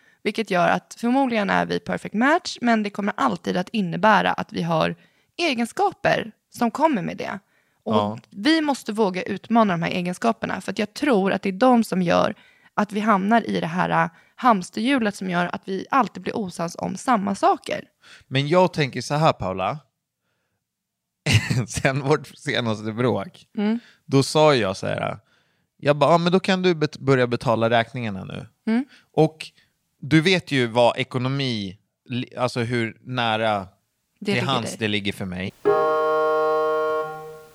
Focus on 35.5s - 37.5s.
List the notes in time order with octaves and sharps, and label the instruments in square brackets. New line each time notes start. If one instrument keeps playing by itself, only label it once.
[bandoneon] D#3 [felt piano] G#4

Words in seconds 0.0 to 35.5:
Vilket gör att förmodligen är vi perfect match, men det kommer alltid att innebära att vi har egenskaper som kommer med det. Och Ja. vi måste våga utmana de här egenskaperna, för att jag tror att det är de som gör att vi hamnar i det här äh, hamsterhjulet som gör att vi alltid blir osams om samma saker. Men jag tänker så här Paula, sen vårt senaste bråk, då sa jag så här, jag bara, ja, men då kan du bet- börja betala räkningarna nu. Och du vet ju vad ekonomi, alltså hur nära Det till hands det ligger för mig.